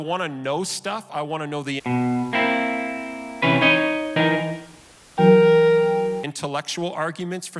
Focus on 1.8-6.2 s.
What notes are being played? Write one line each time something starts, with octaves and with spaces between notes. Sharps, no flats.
B2
A#3 C4 E4
C3 E3 C#4 B4
D#4 C#5 D#5
E3 D#4 A#4
E3 F#3 A#4 G5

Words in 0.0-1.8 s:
want to know stuff. I want to know the